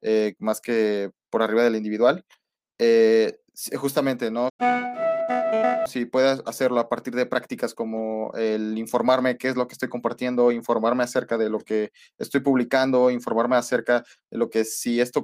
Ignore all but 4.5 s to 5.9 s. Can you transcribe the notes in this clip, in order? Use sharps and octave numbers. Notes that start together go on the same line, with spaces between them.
B3 F#5
E5
B3 E5
A3
B3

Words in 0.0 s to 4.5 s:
más que por arriba del individual justamente, ¿no?